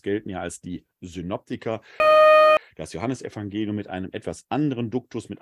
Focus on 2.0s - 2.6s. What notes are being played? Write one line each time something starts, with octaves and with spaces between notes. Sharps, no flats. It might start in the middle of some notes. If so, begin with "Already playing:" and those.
Already playing: D#3 D#5
G3